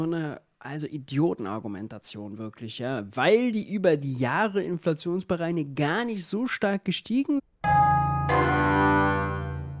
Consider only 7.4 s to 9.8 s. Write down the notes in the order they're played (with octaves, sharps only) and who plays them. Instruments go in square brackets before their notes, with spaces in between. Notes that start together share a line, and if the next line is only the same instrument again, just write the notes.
[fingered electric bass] E2 C#3 E3 [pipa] G#4
[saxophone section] G2 [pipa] B3 F4 F#4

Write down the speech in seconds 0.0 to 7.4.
eine also Idiotenargumentation wirklich, ja. Weil die über die Jahre Inflationsbereine gar nicht so stark gestiegen